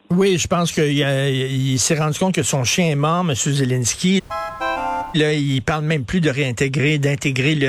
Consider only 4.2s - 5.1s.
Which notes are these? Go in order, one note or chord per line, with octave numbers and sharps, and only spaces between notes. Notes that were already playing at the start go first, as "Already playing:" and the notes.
E5 G#5 C6
E4 C5 G5
C4 D4 F5